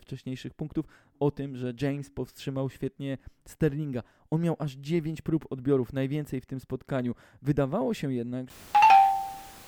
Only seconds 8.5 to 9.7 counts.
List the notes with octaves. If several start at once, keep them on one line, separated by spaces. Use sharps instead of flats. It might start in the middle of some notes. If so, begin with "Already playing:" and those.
G#5
A5
G5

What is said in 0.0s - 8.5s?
wcześniejszych punktów o tym, że James powstrzymał świetnie Sterlinga. On miał aż 9 prób odbiorów, najwięcej w tym spotkaniu. Wydawało się jednak,